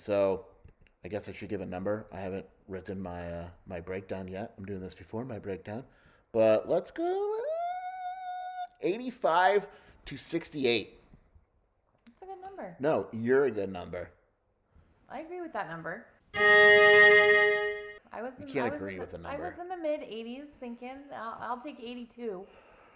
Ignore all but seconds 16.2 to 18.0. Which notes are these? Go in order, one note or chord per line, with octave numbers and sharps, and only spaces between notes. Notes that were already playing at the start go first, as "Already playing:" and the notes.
G#4 D#5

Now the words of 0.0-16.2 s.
So I guess I should give a number. I haven't written my uh, my breakdown yet. I'm doing this before my breakdown, but let's go uh, 85 to 68. That's a good number. No, you're a good number. I agree with that number.